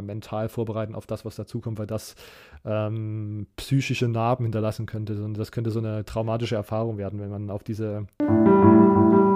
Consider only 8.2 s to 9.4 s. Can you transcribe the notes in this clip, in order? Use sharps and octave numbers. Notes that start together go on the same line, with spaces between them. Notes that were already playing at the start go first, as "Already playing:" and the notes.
Already playing: D4
A2
G3
A2
G3
A2
G3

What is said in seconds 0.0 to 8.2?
mental vorbereiten auf das, was dazukommt, weil das ähm, psychische Narben hinterlassen könnte. Und das könnte so eine traumatische Erfahrung werden, wenn man auf diese